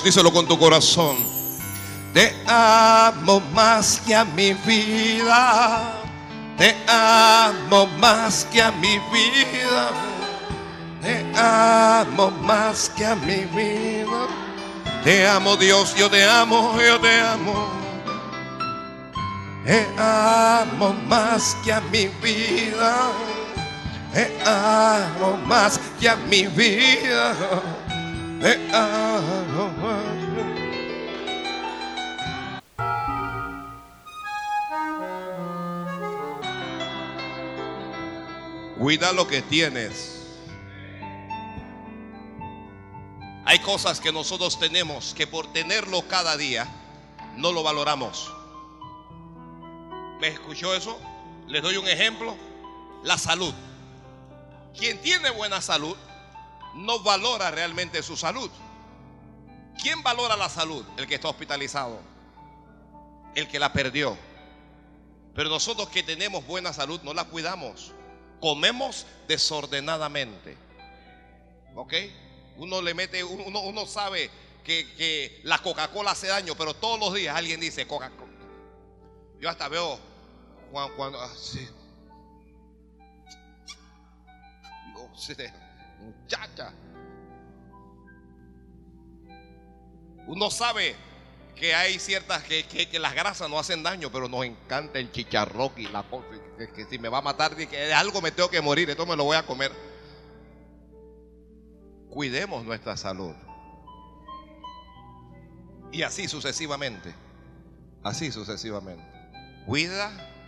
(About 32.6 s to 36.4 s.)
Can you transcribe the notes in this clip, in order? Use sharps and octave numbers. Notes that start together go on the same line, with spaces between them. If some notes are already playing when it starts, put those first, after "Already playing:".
A#2 G4 A#4 E5 F5 G#5
A#1 C#4 D#6
D#6
G#5
D#4
F#3
F3
C#5
G#4
D3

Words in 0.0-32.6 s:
díselo con tu corazón. Te amo más que a mi vida. Te amo más que a mi vida. Te amo más que a mi vida. Te amo Dios, yo te amo, yo te amo. Te amo más que a mi vida. Te amo más que a mi vida. Te amo más.